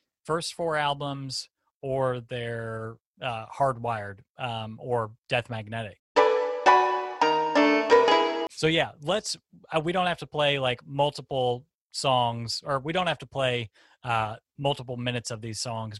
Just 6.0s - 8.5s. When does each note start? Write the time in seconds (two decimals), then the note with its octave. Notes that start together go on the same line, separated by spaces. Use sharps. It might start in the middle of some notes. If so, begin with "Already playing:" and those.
6.16 A4 B4 D5 G#5
6.66 F#4 D5 G#5 B5
7.21 D#3 A#5
7.55 A3 D4
7.90 C3 A#4 B4
8.08 E4 G#4